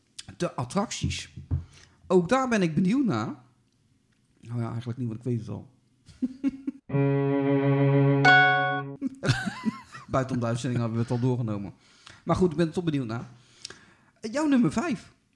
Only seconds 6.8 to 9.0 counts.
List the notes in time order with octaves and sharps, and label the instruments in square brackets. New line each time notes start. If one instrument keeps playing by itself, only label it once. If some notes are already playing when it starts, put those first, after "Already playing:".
[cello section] C#3
[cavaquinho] C#5 F#5